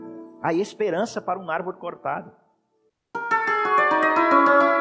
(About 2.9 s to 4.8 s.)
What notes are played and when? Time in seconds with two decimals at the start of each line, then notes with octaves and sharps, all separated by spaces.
3.15 A#4
3.31 A4
3.47 G#4
3.65 F#4
3.78 D5
3.91 D#4
4.02 D#5
4.16 E4
4.31 C#4
4.46 C#4
4.60 E4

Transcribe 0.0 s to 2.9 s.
Há esperança para um árvore cortado.